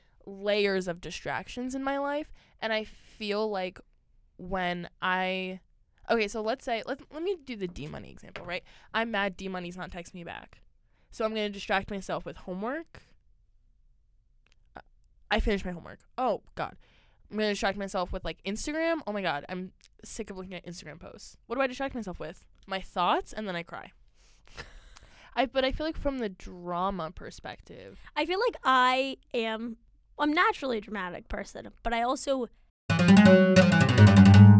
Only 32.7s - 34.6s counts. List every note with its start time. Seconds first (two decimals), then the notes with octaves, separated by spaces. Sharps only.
32.90 E3
32.99 F3
33.08 G3
33.17 G#3
33.25 F#3
33.56 F#3
33.61 F3
33.72 E3
33.81 C3
33.89 B2
33.98 G#2
34.07 G2
34.16 F#2
34.25 G2
34.34 G#2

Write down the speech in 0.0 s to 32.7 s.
layers of distractions in my life, and I feel like when I okay, so let's say let let me do the D money example, right? I'm mad D money's not texting me back, so I'm gonna distract myself with homework. I finished my homework. Oh God. I'm gonna distract myself with like Instagram. Oh my god, I'm sick of looking at Instagram posts. What do I distract myself with? My thoughts, and then I cry. I but I feel like from the drama perspective, I feel like I am I'm naturally a dramatic person, but I also